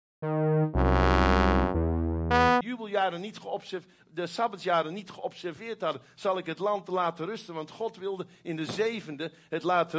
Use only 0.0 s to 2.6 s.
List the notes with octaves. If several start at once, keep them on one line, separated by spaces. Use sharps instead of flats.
D#3
C2 F#2
E2
B3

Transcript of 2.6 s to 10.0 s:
jubeljaren niet de sabbatsjaren niet geobserveerd hadden, zal ik het land laten rusten, want God wilde in de zevende het laten